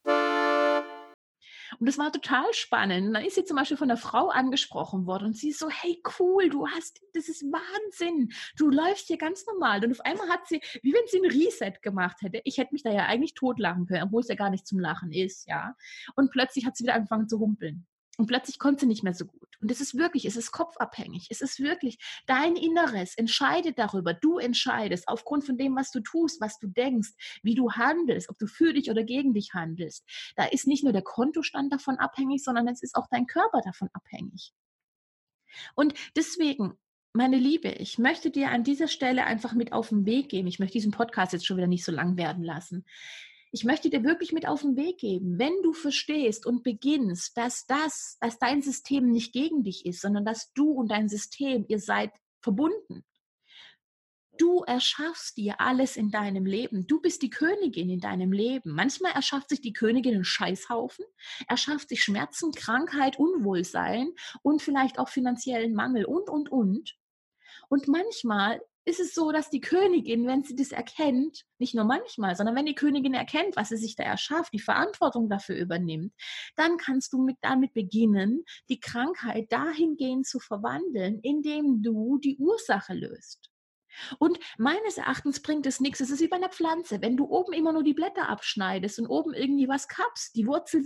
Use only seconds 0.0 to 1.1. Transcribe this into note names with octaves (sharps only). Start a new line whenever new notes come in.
D4 F4 A4 D5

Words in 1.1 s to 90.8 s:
Und das war total spannend. Dann ist sie zum Beispiel von der Frau angesprochen worden und sie ist so, hey cool, du hast, das ist Wahnsinn. Du läufst hier ganz normal. Und auf einmal hat sie, wie wenn sie ein Reset gemacht hätte. Ich hätte mich da ja eigentlich totlachen können, obwohl es ja gar nicht zum Lachen ist, ja. Und plötzlich hat sie wieder angefangen zu humpeln. Und plötzlich konnte sie nicht mehr so gut. Und es ist wirklich, es ist kopfabhängig. Es ist wirklich, dein Inneres entscheidet darüber. Du entscheidest aufgrund von dem, was du tust, was du denkst, wie du handelst, ob du für dich oder gegen dich handelst. Da ist nicht nur der Kontostand davon abhängig, sondern es ist auch dein Körper davon abhängig. Und deswegen, meine Liebe, ich möchte dir an dieser Stelle einfach mit auf den Weg geben. Ich möchte diesen Podcast jetzt schon wieder nicht so lang werden lassen ich möchte dir wirklich mit auf den Weg geben, wenn du verstehst und beginnst, dass das, dass dein System nicht gegen dich ist, sondern dass du und dein System, ihr seid verbunden. Du erschaffst dir alles in deinem Leben. Du bist die Königin in deinem Leben. Manchmal erschafft sich die Königin einen Scheißhaufen, erschafft sich Schmerzen, Krankheit, Unwohlsein und vielleicht auch finanziellen Mangel und, und, und. Und manchmal ist es so, dass die Königin, wenn sie das erkennt, nicht nur manchmal, sondern wenn die Königin erkennt, was sie sich da erschafft, die Verantwortung dafür übernimmt, dann kannst du mit, damit beginnen, die Krankheit dahingehend zu verwandeln, indem du die Ursache löst. Und meines Erachtens bringt es nichts. Es ist wie bei einer Pflanze. Wenn du oben immer nur die Blätter abschneidest und oben irgendwie was kappst, die Wurzeln